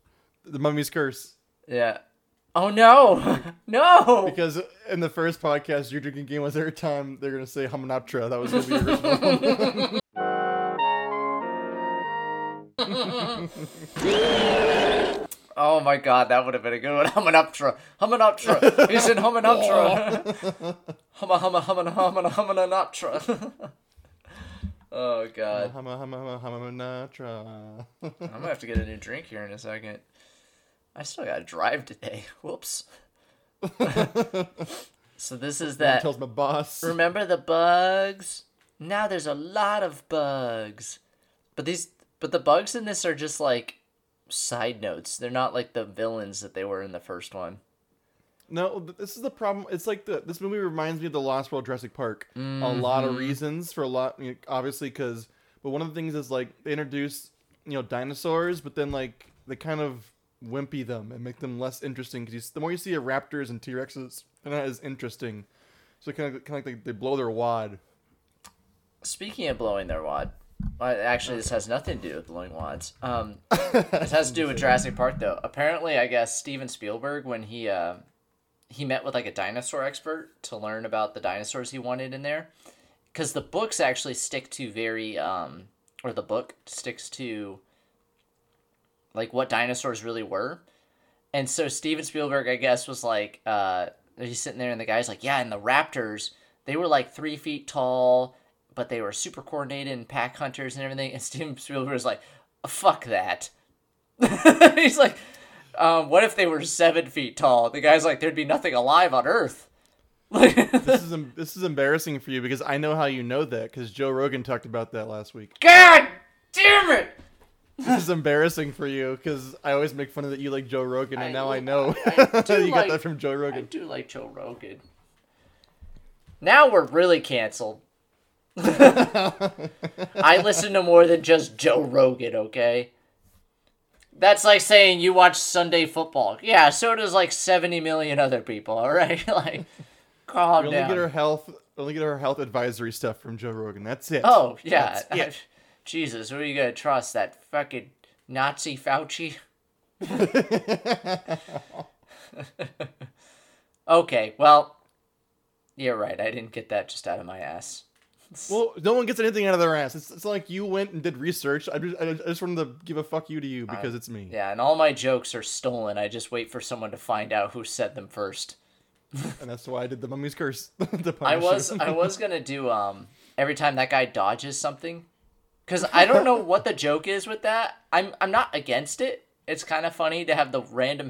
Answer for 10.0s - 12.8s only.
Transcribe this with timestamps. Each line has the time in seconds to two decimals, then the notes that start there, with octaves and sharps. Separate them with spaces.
10.15 G#2 D#3 F#3 C4 F#5
10.78 C#3 G#3 C#4 A#5
11.09 C6
11.40 F#2 F3 A#3 D#4 A#5
11.72 A#5
12.03 G#2 D#3 A#3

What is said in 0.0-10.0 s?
The Mummy's Curse. Yeah. Oh no, no. Because in the first podcast, you're drinking game was every time they're gonna say Hamunaptra. That was gonna be